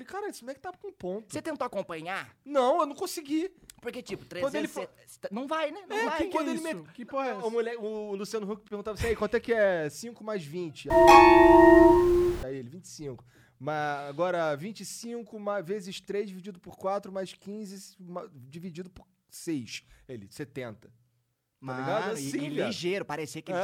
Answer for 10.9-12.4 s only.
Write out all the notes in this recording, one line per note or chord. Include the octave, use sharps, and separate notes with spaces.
E4 F4 A#5
G#5 A5 C#6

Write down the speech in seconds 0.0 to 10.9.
Cara, esse moleque tá com ponto. Você tentou acompanhar? Não, eu não consegui. Porque, tipo, Quando ele 300... Não vai, né? Não É, vai. que quando que ele met- Que porra é essa? O, moleque, o Luciano Huck perguntava assim, aí, quanto é que é 5 mais 20?